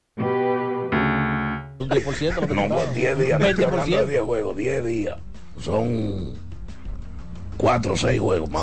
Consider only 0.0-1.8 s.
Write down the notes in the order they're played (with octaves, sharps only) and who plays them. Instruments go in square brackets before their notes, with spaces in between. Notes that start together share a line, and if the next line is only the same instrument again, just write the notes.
[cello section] B2 G4 B4
[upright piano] D2 [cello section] C#3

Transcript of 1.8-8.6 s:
¿Un 10%? Lo que No, contaba? pues 10 días, no estoy hablando de 20%. 10 juegos, 10 días. Son 4 o 6 juegos más.